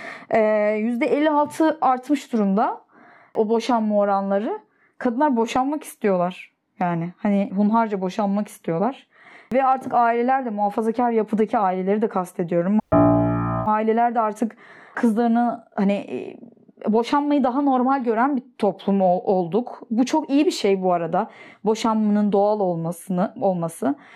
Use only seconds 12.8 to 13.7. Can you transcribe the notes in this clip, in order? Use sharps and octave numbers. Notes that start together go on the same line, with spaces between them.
A#1